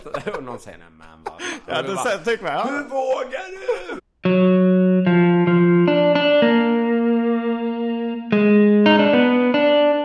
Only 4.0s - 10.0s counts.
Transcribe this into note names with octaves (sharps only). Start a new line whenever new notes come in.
F#3
F3
F3
D4
D4
A#3
G#3
D#4
D4
B3
D4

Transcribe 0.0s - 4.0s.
och någon säger, nej men vad... Ja, då säger- tycker man, ja. Hur vågar